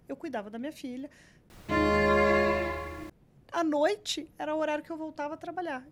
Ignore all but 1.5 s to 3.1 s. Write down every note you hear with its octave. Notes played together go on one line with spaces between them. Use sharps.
D#2 G#3 D#4 F4 C#5 A6